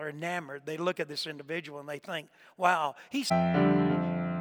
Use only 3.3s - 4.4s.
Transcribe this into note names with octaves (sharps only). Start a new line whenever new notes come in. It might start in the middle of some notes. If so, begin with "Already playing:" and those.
Already playing: F2 E5 G5
D3 G3
F2